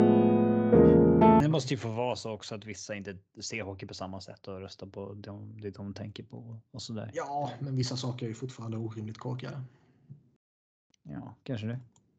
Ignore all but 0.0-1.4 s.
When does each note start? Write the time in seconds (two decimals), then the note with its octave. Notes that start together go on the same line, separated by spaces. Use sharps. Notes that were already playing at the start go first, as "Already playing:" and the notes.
Already playing: A2 F3 G#3 B3
0.72 E2 C#3 F3 G#3 A#3 A#4
1.21 A3 A4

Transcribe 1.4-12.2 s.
Men det måste ju få vara så också att vissa inte ser hockey på samma sätt och röstar på de, det de tänker på och sådär. Ja, men vissa saker är ju fortfarande orimligt korkade. Ja, kanske det.